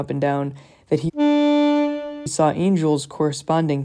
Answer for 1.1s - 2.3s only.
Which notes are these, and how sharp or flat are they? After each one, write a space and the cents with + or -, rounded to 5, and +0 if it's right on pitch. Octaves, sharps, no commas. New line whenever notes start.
D4 +0